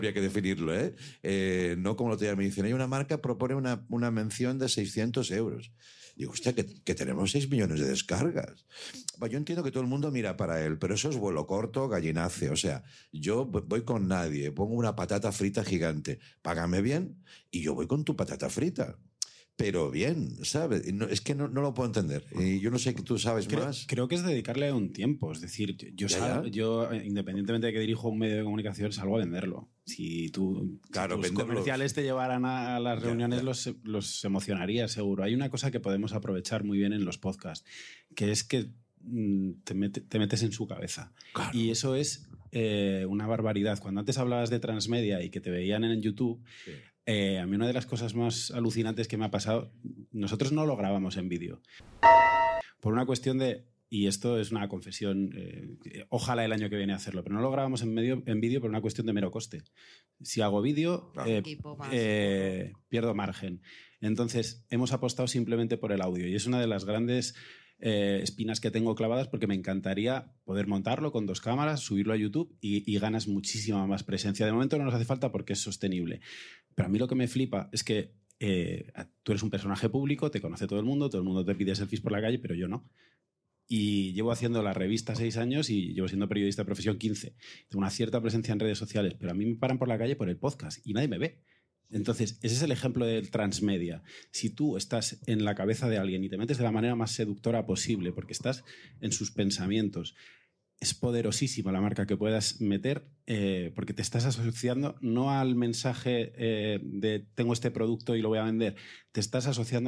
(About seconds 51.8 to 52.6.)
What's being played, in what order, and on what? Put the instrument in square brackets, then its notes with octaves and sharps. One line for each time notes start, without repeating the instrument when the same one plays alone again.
[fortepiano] E5 A#5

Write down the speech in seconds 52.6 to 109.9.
por una cuestión de, y esto es una confesión, eh, ojalá el año que viene hacerlo, pero no lo grabamos en, medio, en vídeo por una cuestión de mero coste. Si hago vídeo, eh, eh, pierdo margen. Entonces, hemos apostado simplemente por el audio y es una de las grandes eh, espinas que tengo clavadas porque me encantaría poder montarlo con dos cámaras, subirlo a YouTube y, ganas muchísima más presencia. De momento no nos hace falta porque es sostenible. Pero a mí lo que me flipa es que eh, tú eres un personaje público, te conoce todo el mundo, todo el mundo te pide selfies por la calle, pero yo no. Y llevo haciendo la revista seis años y llevo siendo periodista de profesión 15. Tengo una cierta presencia en redes sociales, pero a mí me paran por la calle por el podcast y nadie me ve. Entonces, ese es el ejemplo del transmedia. Si tú estás en la cabeza de alguien y te metes de la manera más seductora posible, porque estás en sus pensamientos, es poderosísima la marca que puedas meter eh, porque te estás asociando no al mensaje eh, de tengo este producto y lo voy a vender, te estás asociando